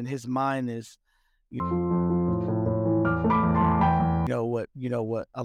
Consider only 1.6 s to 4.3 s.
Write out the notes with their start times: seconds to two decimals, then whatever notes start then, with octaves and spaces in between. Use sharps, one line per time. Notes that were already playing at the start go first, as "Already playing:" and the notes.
Already playing: F2 C6 E6
1.71 F3
1.91 F2
2.10 F3
2.28 A2
2.48 A2
2.66 A2
2.85 E3
3.04 E2 D6 F6
3.24 A3
3.30 B5 D6
3.43 E2
3.55 A5 C6
3.61 E2
3.80 E2 G5 B5
4.00 E2